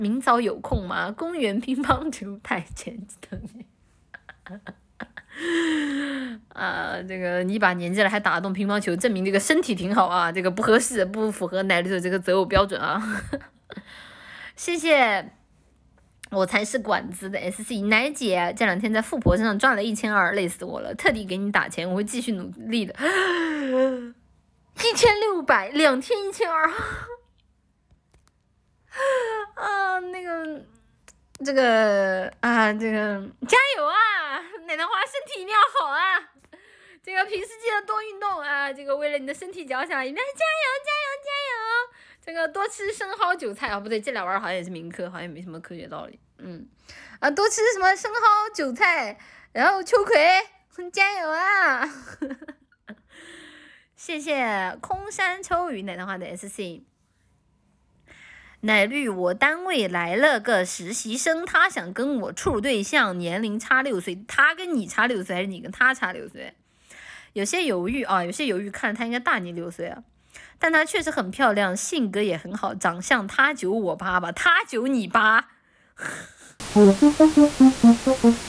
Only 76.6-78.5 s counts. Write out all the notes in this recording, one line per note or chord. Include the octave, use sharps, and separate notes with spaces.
G#3
G3
D4
D#4
D4
C4
A#3
C4
A#3